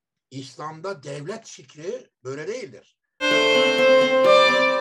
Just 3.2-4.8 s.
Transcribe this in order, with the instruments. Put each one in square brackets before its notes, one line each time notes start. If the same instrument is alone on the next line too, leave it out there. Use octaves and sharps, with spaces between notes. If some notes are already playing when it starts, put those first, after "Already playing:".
Already playing: [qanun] D4 [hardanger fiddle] C5
[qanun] A3
C4
C4
C4
[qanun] G3 [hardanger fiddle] D5
[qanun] C4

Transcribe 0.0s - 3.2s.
İslam'da devlet fikri böyle değildir.